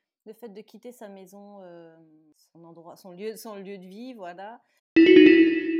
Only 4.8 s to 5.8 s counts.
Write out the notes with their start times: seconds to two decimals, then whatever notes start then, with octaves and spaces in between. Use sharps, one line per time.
4.96 E4
5.06 F#4
5.16 D#4
5.26 E4